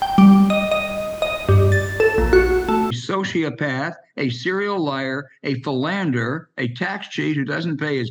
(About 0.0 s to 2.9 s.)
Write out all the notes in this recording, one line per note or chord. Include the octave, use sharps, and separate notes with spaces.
G5
G3
D#5
D#5
D#5
G2
A6
A4
A#1
F#4
A3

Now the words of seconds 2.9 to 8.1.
sociopath, a serial liar, a philanderer, a tax cheat who doesn't pay his